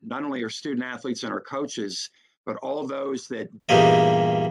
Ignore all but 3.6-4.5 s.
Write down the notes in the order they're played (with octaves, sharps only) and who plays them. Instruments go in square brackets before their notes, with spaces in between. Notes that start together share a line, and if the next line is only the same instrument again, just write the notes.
[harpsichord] E2 G2 A#2 G3 A#3 D#5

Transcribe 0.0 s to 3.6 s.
not only our student athletes and our coaches, but all those that